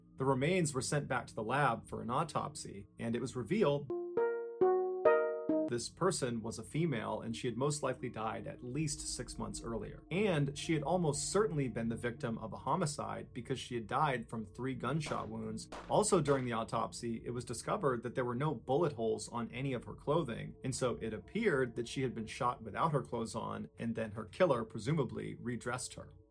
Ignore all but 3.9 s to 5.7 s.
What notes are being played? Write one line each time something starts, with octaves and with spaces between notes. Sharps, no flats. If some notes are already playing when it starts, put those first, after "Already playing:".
Already playing: F4
A#4
F#4
A#4 D#5
D#4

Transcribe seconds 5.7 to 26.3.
this person was a female and she had most likely died at least six months earlier. And she had almost certainly been the victim of a homicide because she had died from three gunshot wounds. Also, during the autopsy, it was discovered that there were no bullet holes on any of her clothing, and so it appeared that she had been shot without her clothes on, and then her killer presumably redressed her.